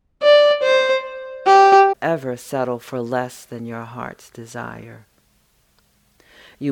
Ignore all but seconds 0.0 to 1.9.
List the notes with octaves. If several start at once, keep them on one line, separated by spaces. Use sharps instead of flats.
D5
C5
G4